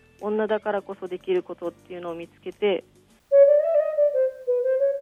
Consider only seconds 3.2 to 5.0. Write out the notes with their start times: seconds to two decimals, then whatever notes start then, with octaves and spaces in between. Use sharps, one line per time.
3.31 C#5
3.46 D5
3.59 D#5
3.63 E5
3.74 D5
3.79 D#5
3.96 D5
4.13 C5
4.46 B4
4.63 C5
4.79 C#5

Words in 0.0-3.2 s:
女だからこそできることっていうのを見つけて